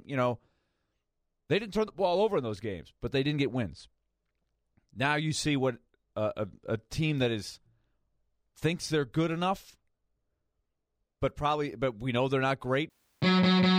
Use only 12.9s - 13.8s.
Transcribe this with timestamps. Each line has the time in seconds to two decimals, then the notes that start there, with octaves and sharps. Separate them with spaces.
13.23 F#3
13.43 F#3
13.63 F#3